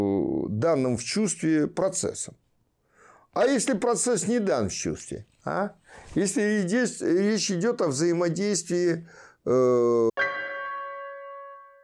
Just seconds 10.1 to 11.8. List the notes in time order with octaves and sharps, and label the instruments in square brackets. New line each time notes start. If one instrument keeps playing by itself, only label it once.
[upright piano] C#5 G6 B6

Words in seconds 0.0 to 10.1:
данным в чувстве процессом. А если процесс не дан в чувстве? А? Если речь идет о взаимодействии,